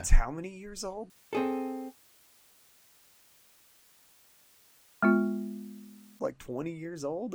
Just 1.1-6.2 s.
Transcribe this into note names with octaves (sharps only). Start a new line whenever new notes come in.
C4 G#4 A4
G#3 B3 F4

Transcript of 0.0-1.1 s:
it's how many years old?